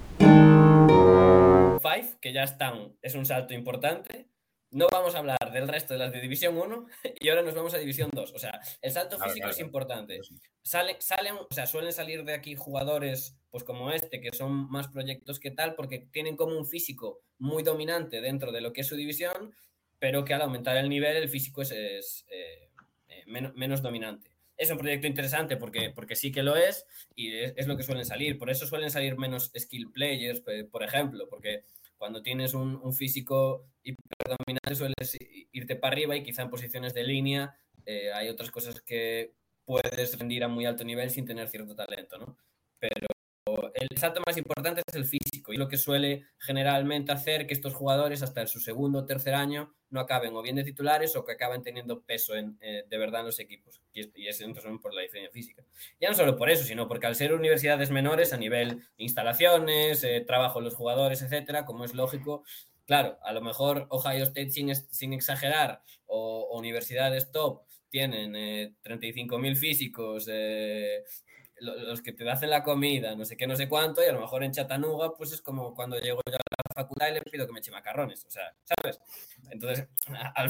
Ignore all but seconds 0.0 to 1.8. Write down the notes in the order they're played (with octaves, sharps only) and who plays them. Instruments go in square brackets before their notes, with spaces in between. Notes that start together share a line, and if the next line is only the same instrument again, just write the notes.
[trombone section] D#3 [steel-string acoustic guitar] G#3 D4 A4
[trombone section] F#2 C3 [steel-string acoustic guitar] A#4